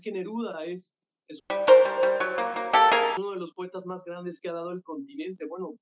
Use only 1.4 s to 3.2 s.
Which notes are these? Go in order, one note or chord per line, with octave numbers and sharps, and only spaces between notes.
G3
G3 A#4 C5
G3
G3
F#3
A#3
A#3
A#3 G4 A4
A#3 G#4 A#4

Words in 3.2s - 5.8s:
uno de los poetas más grandes que ha dado el continente. Bueno,